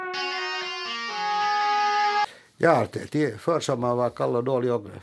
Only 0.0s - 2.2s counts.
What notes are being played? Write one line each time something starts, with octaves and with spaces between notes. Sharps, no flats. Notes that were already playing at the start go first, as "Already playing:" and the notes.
Already playing: F#4
C#4
F4
D#4
F4
A#3
F#3 G#4
B3
C#4
B3
A#3